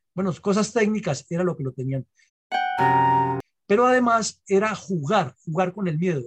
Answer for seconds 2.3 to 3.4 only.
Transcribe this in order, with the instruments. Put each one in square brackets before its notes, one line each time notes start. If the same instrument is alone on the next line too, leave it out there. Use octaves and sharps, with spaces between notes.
[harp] F#5 G5
[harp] F#2 C3 F3 [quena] A#5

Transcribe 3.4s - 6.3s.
Pero además era jugar, jugar con el miedo.